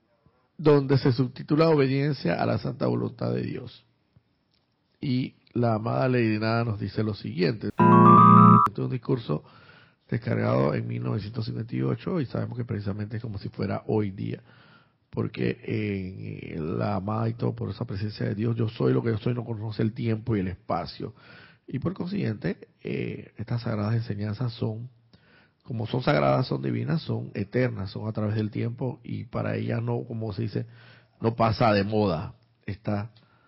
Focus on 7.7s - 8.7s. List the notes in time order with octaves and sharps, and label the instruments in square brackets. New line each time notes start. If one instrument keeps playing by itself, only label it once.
[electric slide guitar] A#2 F3 G#3 [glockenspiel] B5
[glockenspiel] C#6
D6
[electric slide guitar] A#2 F3 G#3 [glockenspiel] D#6
[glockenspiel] E6